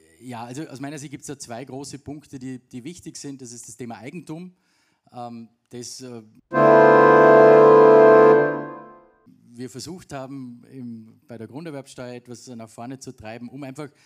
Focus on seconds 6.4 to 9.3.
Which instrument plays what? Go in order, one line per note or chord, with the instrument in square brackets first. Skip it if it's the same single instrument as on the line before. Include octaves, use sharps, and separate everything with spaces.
[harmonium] D3 A3 B3 E4 F4 C5